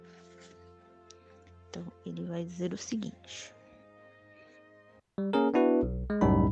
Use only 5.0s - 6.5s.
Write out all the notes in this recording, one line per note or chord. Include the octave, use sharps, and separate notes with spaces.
G3
A#3 C#4 G#4 A#4
B3 D4 E4 F#4 B4
B1
G#3
C2 F#2 A2 G3 D#4 B5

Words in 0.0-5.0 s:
Então, ele vai dizer o seguinte: